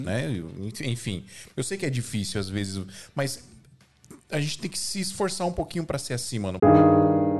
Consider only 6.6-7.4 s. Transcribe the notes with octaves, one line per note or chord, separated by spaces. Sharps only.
G2 D#3 G#4